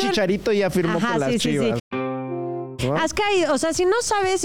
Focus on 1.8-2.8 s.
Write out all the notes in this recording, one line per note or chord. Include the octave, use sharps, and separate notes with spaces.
C3 C4 G4 C5
F4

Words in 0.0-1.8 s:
en- Chicharito ya firmó Ajá, con las chivas,